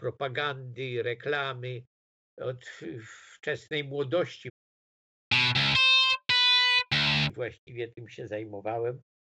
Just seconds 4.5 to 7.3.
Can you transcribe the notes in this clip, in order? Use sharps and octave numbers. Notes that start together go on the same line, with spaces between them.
B2
C#2
C5
B4
D2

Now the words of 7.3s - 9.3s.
właściwie tym się zajmowałem.